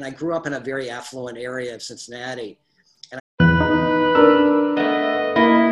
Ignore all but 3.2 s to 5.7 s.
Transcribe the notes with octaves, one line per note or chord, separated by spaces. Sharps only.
E2 B4 F#6
D#4
D4 A#4 E6
A3 B3 D#5
A#3 E4 D#5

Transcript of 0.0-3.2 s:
I grew up in a very affluent area of Cincinnati, and